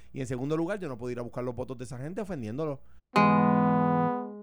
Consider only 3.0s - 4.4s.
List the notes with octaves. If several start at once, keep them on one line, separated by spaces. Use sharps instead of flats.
E2 G#2 G#3 B3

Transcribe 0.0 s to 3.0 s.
Y en segundo lugar yo no puedo ir a buscar los votos de esa gente ofendiéndolo.